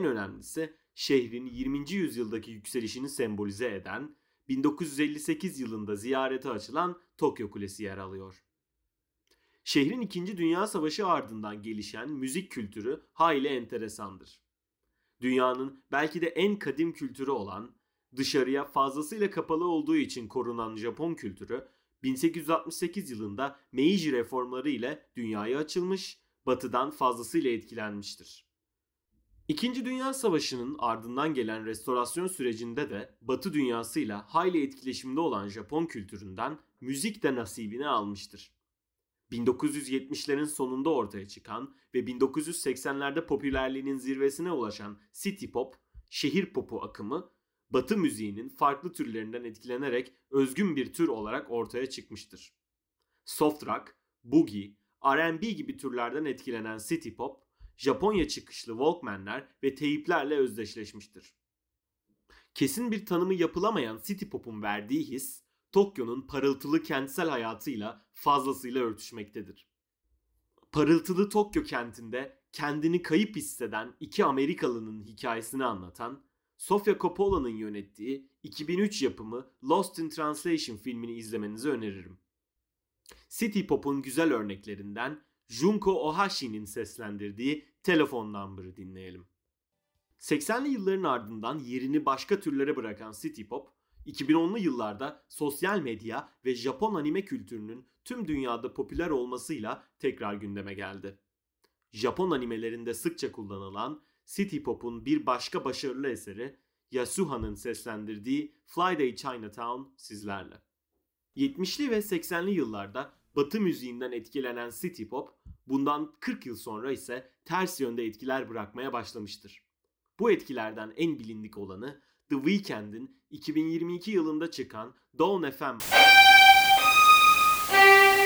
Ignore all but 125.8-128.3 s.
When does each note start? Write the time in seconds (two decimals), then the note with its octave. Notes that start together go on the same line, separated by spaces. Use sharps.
125.95 G5
126.80 D#6
127.72 G4